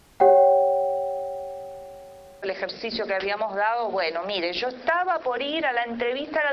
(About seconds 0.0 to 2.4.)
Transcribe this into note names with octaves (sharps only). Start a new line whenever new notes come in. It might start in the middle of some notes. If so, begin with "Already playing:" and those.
G4 C#5 F#5 G5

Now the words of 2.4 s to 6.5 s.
del ejercicio que habíamos dado, bueno, mire, yo estaba por ir a la entrevista, era